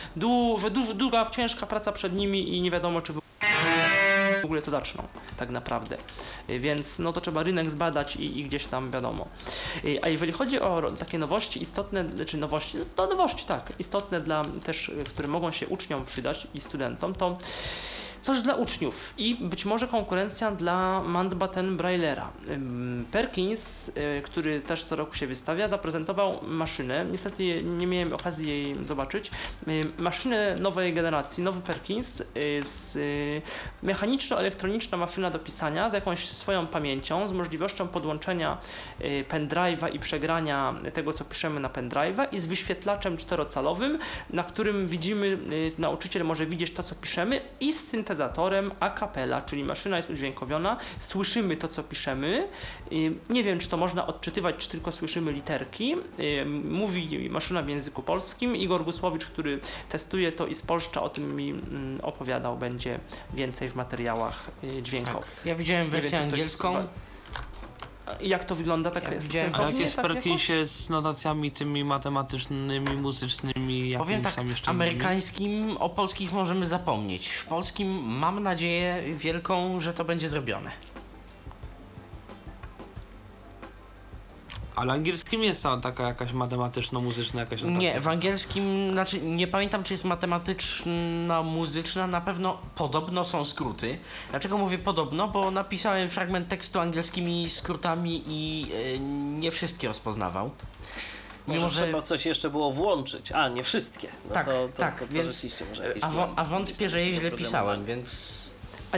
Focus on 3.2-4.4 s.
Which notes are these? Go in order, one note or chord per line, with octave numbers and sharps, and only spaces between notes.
G#3
D#3
E3
E4
G3